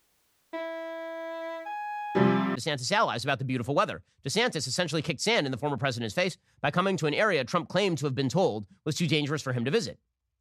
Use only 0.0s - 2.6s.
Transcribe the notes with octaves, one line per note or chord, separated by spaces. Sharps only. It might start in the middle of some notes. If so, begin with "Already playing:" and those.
E4
G#5
C3 F3 G3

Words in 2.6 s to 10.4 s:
DeSantis allies about the beautiful weather. DeSantis essentially kicked sand in the former president's face by coming to an area Trump claimed to have been told was too dangerous for him to visit.